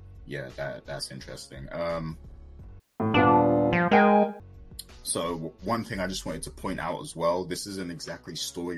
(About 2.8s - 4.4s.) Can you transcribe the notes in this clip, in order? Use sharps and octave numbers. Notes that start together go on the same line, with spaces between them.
A2
D#1 B3 D4 F4
F3
G#3 A#4 G5 G#5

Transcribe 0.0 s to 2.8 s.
yeah, that that's interesting. Um,